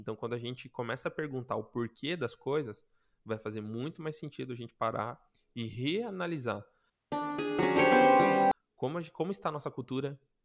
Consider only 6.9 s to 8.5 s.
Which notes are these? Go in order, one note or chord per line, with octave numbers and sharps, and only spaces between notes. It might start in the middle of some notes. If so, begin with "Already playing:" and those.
D4
G#4
F#3 C#4
D4 G4 C5 C#5
B3 C#4 C5
G3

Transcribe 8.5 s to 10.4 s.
como, como está a nossa cultura